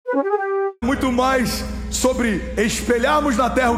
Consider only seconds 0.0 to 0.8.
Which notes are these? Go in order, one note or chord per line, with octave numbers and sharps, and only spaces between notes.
B4
C#4
G4
G#4
G4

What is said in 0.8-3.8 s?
muito mais sobre espelharmos na terra o